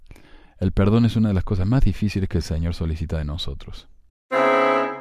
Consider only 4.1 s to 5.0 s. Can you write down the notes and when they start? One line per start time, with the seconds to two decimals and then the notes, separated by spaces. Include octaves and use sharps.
4.31 C#3 B3 C4 D#4 E4